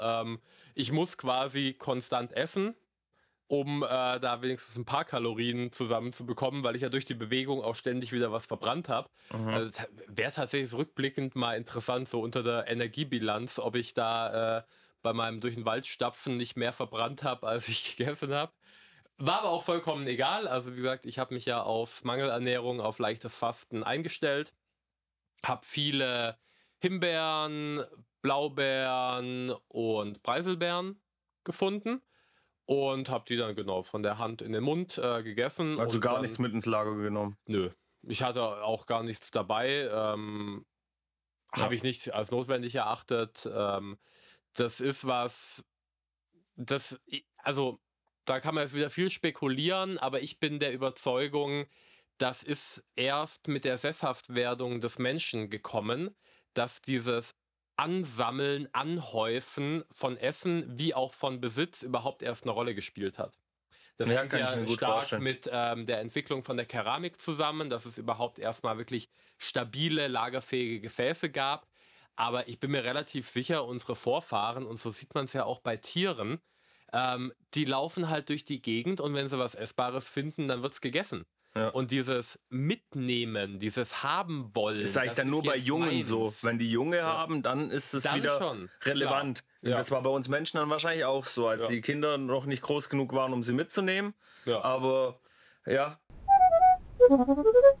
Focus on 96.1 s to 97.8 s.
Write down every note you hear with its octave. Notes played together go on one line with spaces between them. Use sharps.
G5
F#5
E5
F#5
B4
C#4
B3
C#4
D4
A4
B4
C#5